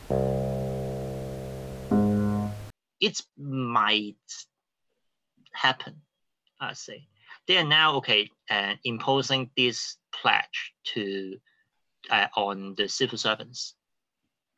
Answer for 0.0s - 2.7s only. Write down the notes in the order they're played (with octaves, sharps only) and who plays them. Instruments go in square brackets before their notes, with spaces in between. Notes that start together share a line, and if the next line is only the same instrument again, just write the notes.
[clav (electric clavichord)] C2
[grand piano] G#2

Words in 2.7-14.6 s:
It might happen, I say. They are now okay uh, imposing this pledge to uh, on the civil servants.